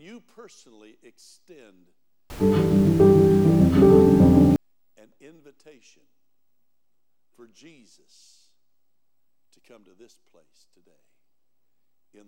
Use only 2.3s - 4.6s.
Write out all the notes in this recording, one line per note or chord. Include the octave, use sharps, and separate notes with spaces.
G2 A4
E3 G3
G2
E3 G3
G2 G4
E3 G3
G2
E3 G3
F2
D3 G3 C#4
G4
F2 A4
D3 G3 C#4
F2
D3 G3 C#4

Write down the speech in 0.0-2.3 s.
you personally extend